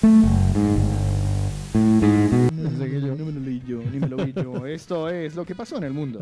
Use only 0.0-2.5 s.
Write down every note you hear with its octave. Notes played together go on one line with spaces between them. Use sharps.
A3
F#1
G#2
G1
A2
G#2
B2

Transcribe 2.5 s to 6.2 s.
No me lo leí yo, ni me lo vi yo. Esto es lo que pasó en el mundo.